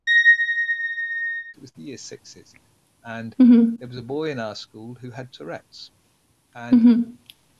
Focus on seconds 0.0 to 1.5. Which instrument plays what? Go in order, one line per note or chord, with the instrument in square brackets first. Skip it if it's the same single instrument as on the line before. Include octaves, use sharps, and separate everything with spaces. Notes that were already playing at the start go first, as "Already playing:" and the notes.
[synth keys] A#6